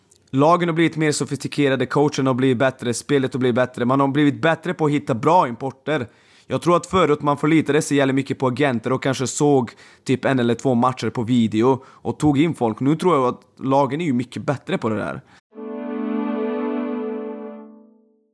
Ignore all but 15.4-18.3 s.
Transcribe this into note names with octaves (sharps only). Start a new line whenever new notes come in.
A3 B3 D4